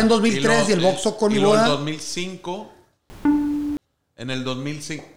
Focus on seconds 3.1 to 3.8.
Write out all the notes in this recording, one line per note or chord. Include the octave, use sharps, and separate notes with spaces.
D4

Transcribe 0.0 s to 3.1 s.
en 2003 y, el luego- boxo con y mi boda. En 2005,